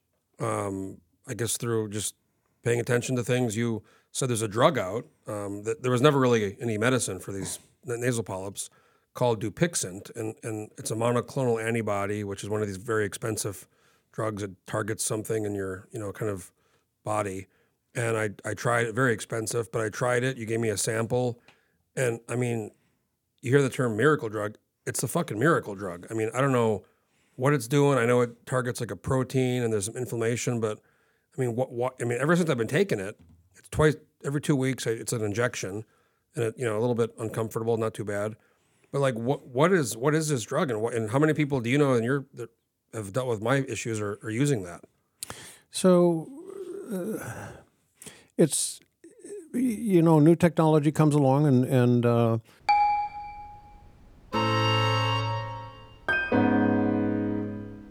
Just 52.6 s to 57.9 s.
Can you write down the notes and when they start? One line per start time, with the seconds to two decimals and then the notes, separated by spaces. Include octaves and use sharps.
52.69 G#5
54.34 A2 C#4 A4 C5 A#5
56.09 G6 D#7
56.32 G#2 B3 C#4